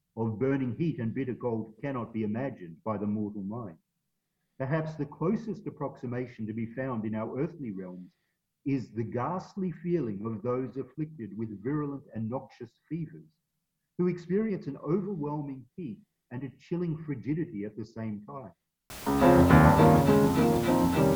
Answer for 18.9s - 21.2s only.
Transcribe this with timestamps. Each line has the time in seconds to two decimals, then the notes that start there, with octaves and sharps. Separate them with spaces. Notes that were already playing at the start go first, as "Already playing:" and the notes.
19.06 C#2
19.21 C#3 F3 C4 F4
19.36 F1
19.50 D#2 D#3
19.64 G2
19.79 D#3 A#3 C#4 F4
19.94 C#3
20.08 G#3 C#4 G#4
20.23 F2
20.37 D#3 A#3 F4
20.51 A#2
20.66 F3 C4 D#4
20.80 F2
20.94 C3 D#3 G3 C#4